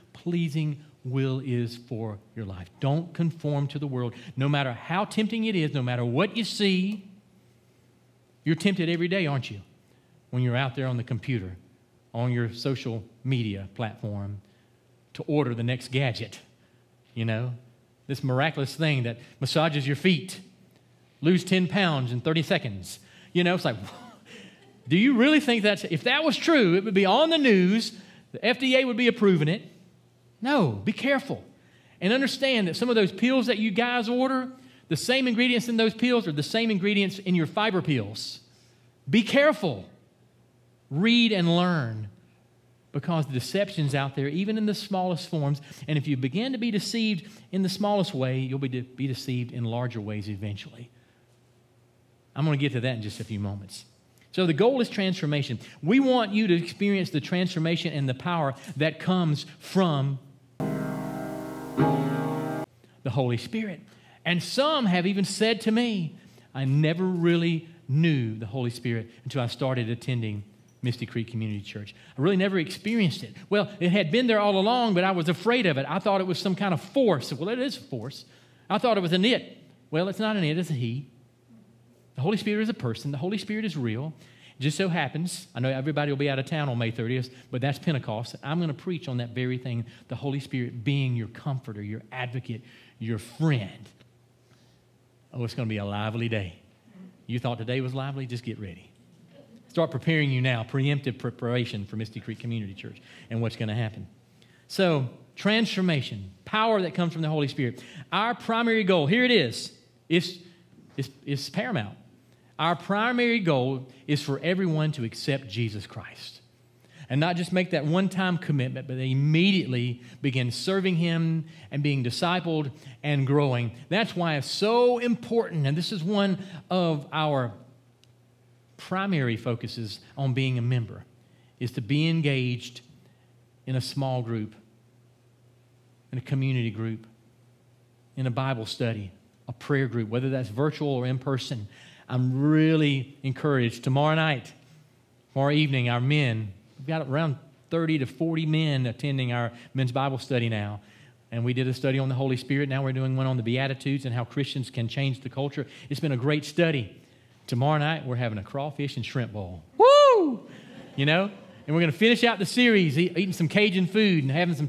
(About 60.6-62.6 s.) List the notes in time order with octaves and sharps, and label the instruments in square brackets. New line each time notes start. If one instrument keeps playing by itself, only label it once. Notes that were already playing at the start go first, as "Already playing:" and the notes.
Already playing: [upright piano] C2 C3 D#3 G#3
C3 D#3 A#3 C#4 G#4